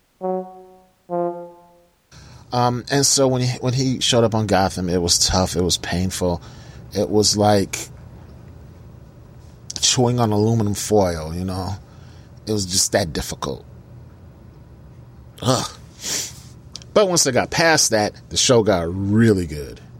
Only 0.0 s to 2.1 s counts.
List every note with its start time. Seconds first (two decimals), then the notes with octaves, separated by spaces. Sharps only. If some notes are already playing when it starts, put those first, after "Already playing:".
0.22 F#3
1.11 F3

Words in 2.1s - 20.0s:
Um, and so when he when he showed up on Gotham, it was tough. It was painful. It was like chewing on aluminum foil, you know. It was just that difficult. Ugh. But once I got past that, the show got really good.